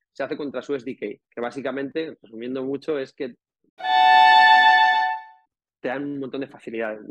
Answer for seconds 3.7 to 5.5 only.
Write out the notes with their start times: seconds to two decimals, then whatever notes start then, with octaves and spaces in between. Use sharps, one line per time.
3.84 F#5 A5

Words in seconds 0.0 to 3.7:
se hace contra su SDK, que básicamente, resumiendo mucho, es que